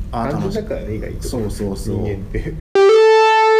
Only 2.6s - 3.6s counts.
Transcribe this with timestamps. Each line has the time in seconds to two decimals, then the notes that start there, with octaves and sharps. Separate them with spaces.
2.75 G4
2.89 A4